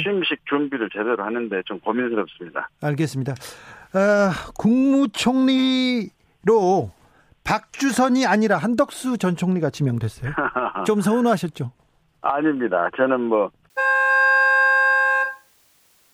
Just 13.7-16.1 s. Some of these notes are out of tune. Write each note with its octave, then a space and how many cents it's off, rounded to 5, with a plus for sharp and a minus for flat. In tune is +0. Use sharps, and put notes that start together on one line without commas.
C5 +30 G#5 +0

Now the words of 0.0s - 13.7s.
취임식 준비를 제대로 하는데 좀 고민스럽습니다. 알겠습니다. 어, 국무총리로 박주선이 아니라 한덕수 전 총리가 지명됐어요. 좀 서운하셨죠? 아닙니다. 저는 뭐